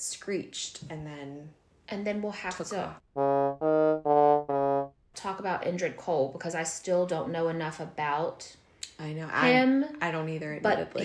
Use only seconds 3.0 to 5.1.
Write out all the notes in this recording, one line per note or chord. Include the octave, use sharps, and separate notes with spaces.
C#3
D#3
D3
C#3